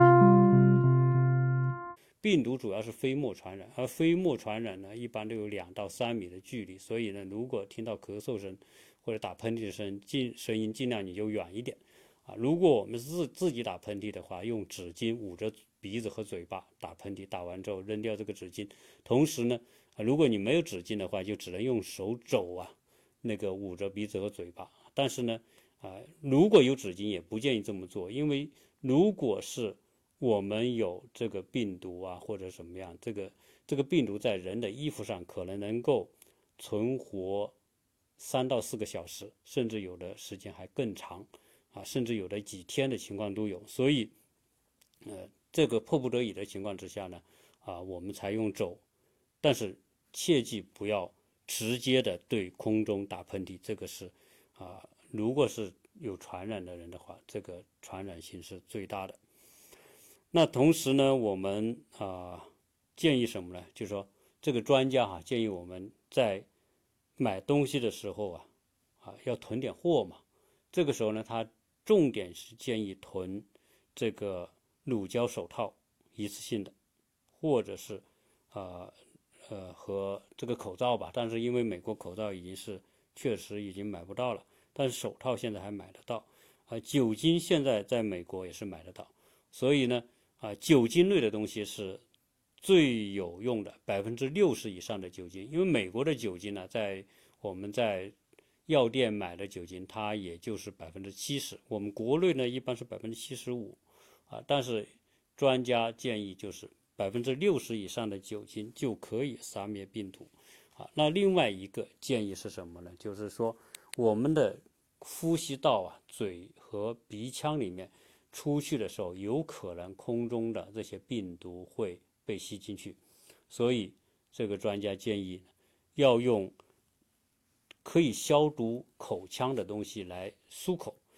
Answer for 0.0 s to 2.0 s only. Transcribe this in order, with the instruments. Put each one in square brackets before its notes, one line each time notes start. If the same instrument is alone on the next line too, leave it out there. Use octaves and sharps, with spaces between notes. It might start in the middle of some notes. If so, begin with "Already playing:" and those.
Already playing: [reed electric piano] C3 [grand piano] F4
[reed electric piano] G3
C3
C3
C3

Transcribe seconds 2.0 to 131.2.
病毒主要是飞沫传染，而飞沫传染呢，一般都有两到三米的距离，所以呢，如果听到咳嗽声或者打喷嚏的声，尽声音尽量你就远一点，啊，如果我们自自己打喷嚏的话，用纸巾捂着鼻子和嘴巴打喷嚏，打完之后扔掉这个纸巾，同时呢，如果你没有纸巾的话，就只能用手肘啊，那个捂着鼻子和嘴巴，但是呢，啊，如果有纸巾也不建议这么做，因为如果是我们有这个病毒啊，或者什么样？这个这个病毒在人的衣服上可能能够存活三到四个小时，甚至有的时间还更长啊，甚至有的几天的情况都有。所以，呃，这个迫不得已的情况之下呢，啊，我们才用肘，但是切记不要直接的对空中打喷嚏，这个是啊，如果是有传染的人的话，这个传染性是最大的。那同时呢，我们啊建议什么呢？就是说，这个专家哈建议我们在买东西的时候啊啊要囤点货嘛。这个时候呢，他重点是建议囤这个乳胶手套，一次性的，或者是啊呃和这个口罩吧。但是因为美国口罩已经是确实已经买不到了，但是手套现在还买得到啊。酒精现在在美国也是买得到，所以呢。啊，酒精类的东西是最有用的百分之六十以上的酒精，因为美国的酒精呢，在我们在药店买的酒精，它也就是百分之七十。我们国内呢，一般是百分之七十五，啊，但是专家建议就是百分之六十以上的酒精就可以杀灭病毒，啊，那另外一个建议是什么呢？就是说我们的呼吸道啊，嘴和鼻腔里面出去的时候，有可能空中的这些病毒会。被吸进去，所以这个专家建议要用可以消毒口腔的东西来漱口